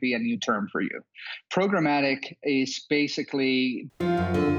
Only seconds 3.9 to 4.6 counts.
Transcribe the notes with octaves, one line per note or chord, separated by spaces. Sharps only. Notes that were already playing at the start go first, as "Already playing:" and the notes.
F3 F4
F#2
D3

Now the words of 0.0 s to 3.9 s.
be a new term for you. Programmatic is basically